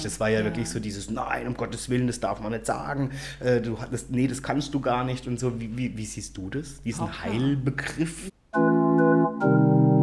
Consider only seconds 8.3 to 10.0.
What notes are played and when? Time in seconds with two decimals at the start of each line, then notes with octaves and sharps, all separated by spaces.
8.54 E3 A3 C#4 F4 B4
8.99 B4
9.41 C3 D#3 G3 C4 D#4 A#4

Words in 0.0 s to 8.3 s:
Das war ja, ja, wirklich so dieses, nein, um Gottes Willen, das darf man nicht sagen. Äh, du hattest, nee, das kannst du gar nicht und so. Wie, wie, wie siehst du das, diesen Auch Heilbegriff?